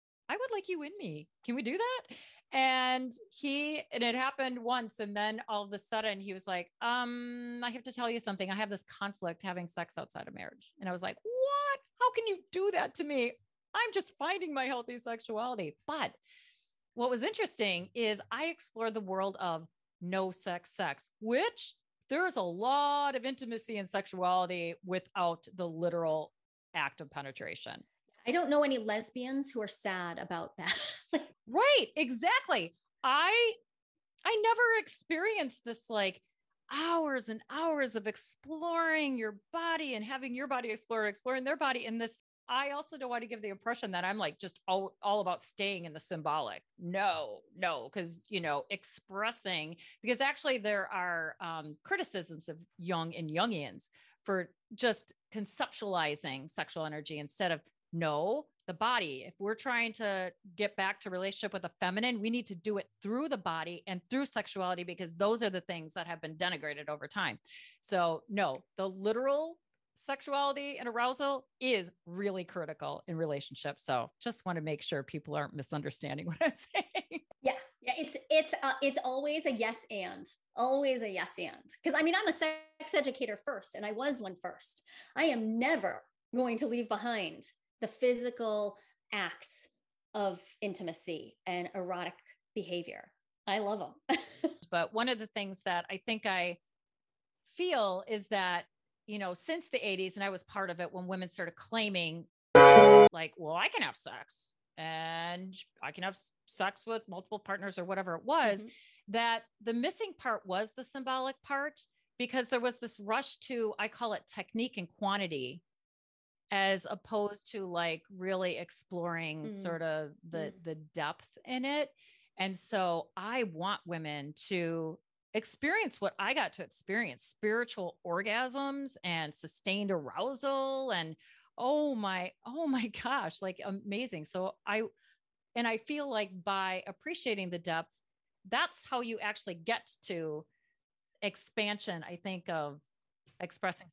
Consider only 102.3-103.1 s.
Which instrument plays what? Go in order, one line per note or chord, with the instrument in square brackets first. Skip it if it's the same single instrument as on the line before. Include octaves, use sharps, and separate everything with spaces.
[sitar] C#3 [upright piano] B4
[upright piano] G#3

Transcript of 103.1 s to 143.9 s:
like, well, I can have sex and I can have sex with multiple partners or whatever it was, mm-hmm. that the missing part was the symbolic part because there was this rush to, I call it technique and quantity as opposed to like really exploring mm. sort of the mm. the depth in it and so i want women to experience what I got to experience spiritual orgasms and sustained arousal and oh my oh my gosh like amazing. So I and I feel like by appreciating the depth that's how you actually get to expansion I think of expressing